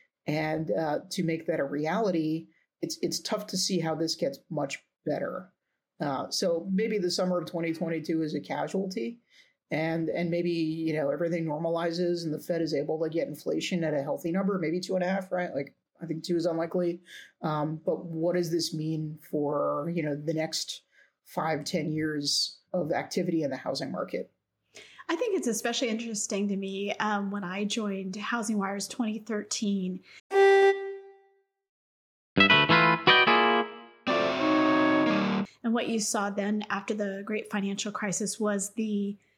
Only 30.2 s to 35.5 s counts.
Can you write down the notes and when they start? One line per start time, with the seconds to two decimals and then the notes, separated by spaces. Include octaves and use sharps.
30.33 G4
32.38 G2 E5
32.50 D2 B2 A3 B4
32.69 E3 A3 E4 F4 B4
33.07 F#4 B4 D5 D#5 F#5 G5
33.27 A#3 E4 F4 G#4 D5
34.08 F3 A3 C4 F#4 D5 E5
34.40 D#4 C#5
35.06 G3 A#3